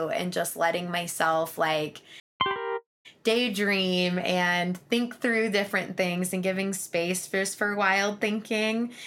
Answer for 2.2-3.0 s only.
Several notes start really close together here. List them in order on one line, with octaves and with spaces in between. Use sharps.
C6 G4 B5 A#4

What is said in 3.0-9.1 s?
daydream and think through different things and giving space just for wild thinking.